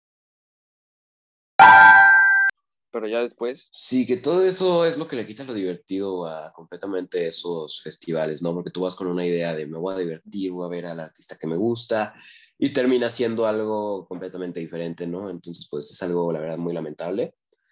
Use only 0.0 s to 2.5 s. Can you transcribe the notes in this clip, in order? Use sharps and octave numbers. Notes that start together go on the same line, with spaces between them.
G5 A5 B5 F6 G6 B6